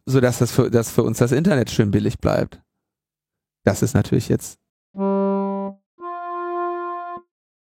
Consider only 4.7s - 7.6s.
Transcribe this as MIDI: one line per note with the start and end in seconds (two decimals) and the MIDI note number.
4.97 5.67 55
6.01 7.16 65